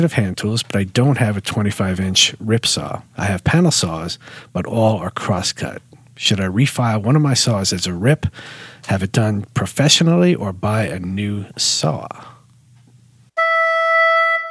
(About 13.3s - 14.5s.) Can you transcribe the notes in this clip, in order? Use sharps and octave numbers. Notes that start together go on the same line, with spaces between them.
E5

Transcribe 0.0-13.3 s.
of hand tools, but I don't have a 25 inch rip saw. I have panel saws, but all are crosscut. Should I refile one of my saws as a rip, have it done professionally, or buy a new saw?